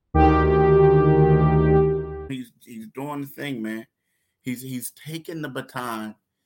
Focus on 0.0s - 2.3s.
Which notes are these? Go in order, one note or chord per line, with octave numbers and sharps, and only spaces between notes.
D2 D#3 G4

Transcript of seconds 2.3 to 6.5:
He's he's doing the thing, man. He's he's taking the baton